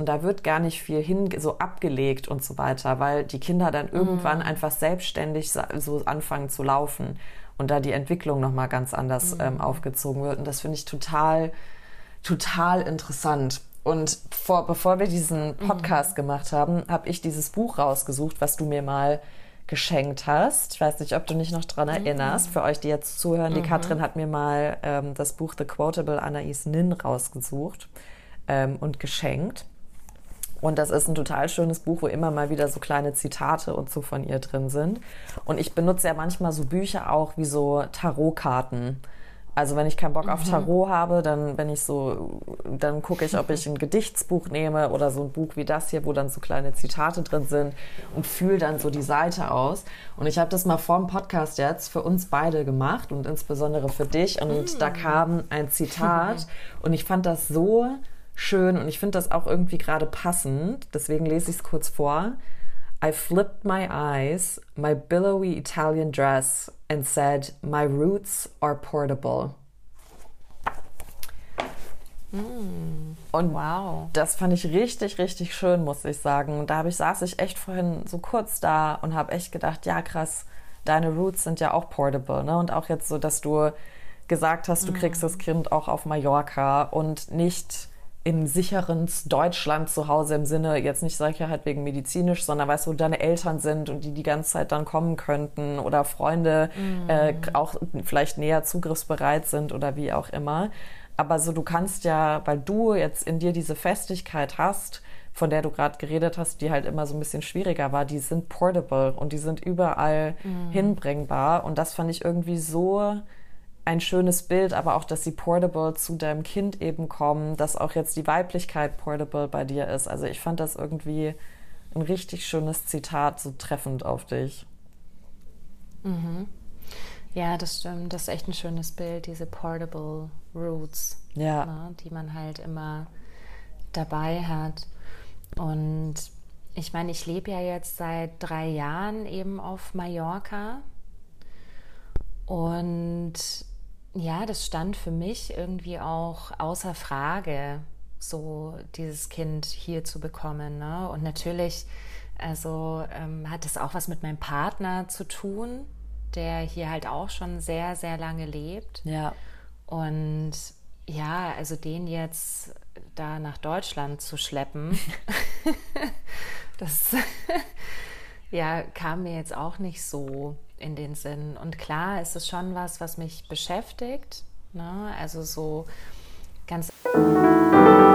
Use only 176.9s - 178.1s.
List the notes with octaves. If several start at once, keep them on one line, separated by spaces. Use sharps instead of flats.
B4
E2 D#3 A3 A4
F#4
E4
F#2 D#3 G3 B3 G4
A4
G4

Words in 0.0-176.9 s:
und da wird gar nicht viel hin so abgelegt und so weiter, weil die Kinder dann irgendwann mhm. einfach selbstständig so anfangen zu laufen und da die Entwicklung noch mal ganz anders mhm. ähm, aufgezogen wird und das finde ich total total interessant. Und vor, bevor wir diesen mhm. Podcast gemacht haben, habe ich dieses Buch rausgesucht, was du mir mal geschenkt hast. Ich weiß nicht, ob du dich noch dran mhm. erinnerst. Für euch, die jetzt zuhören, die mhm. Katrin hat mir mal ähm, das Buch The Quotable Anais Nin rausgesucht ähm, und geschenkt. Und das ist ein total schönes Buch, wo immer mal wieder so kleine Zitate und so von ihr drin sind. Und ich benutze ja manchmal so Bücher auch wie so Tarotkarten Also wenn ich keinen Bock auf Tarot habe, dann wenn ich so, dann gucke ich, ob ich ein Gedichtsbuch nehme oder so ein Buch wie das hier, wo dann so kleine Zitate drin sind und fühle dann so die Seite aus. Und ich habe das mal vor dem Podcast jetzt für uns beide gemacht und insbesondere für dich. Und da kam ein Zitat und ich fand das so schön und ich finde das auch irgendwie gerade passend. Deswegen lese ich es kurz vor. I flipped my eyes, my billowy Italian dress, and said, My roots are portable. Und Wow. das fand ich richtig, richtig schön, muss ich sagen. Und da habe ich, saß ich echt vorhin so kurz da und habe echt gedacht, ja krass, deine Roots sind ja auch portable. Ne? Und auch jetzt so, dass du gesagt hast, du kriegst das Kind auch auf Mallorca und nicht im sicheren Deutschland zu Hause im Sinne, jetzt nicht Sicherheit wegen medizinisch, sondern weißt du, wo deine Eltern sind und die die ganze Zeit dann kommen könnten oder Freunde äh, auch vielleicht näher zugriffsbereit sind oder wie auch immer. Aber so, du kannst ja, weil du jetzt in dir diese Festigkeit hast, von der du gerade geredet hast, die halt immer so ein bisschen schwieriger war, die sind portable und die sind überall hinbringbar. Und das fand ich irgendwie so ein schönes Bild, aber auch, dass sie portable zu deinem Kind eben kommen, dass auch jetzt die Weiblichkeit portable bei dir ist. Also ich fand das irgendwie ein richtig schönes Zitat, so treffend auf dich. Ja, das stimmt. Das ist echt ein schönes Bild, diese Portable Roots, Ja. ne, die man halt immer dabei hat. Und ich meine, ich lebe ja jetzt seit drei Jahren eben auf Mallorca. Und ja, das stand für mich irgendwie auch außer Frage, so dieses Kind hier zu bekommen. Ne? Und natürlich, also ähm, hat es auch was mit meinem Partner zu tun, der hier halt auch schon sehr, sehr lange lebt. Ja. Und ja, also den jetzt da nach Deutschland zu schleppen, das ja, kam mir jetzt auch nicht so in den Sinn. Und klar ist es schon was, was mich beschäftigt. Ne? Also so ganz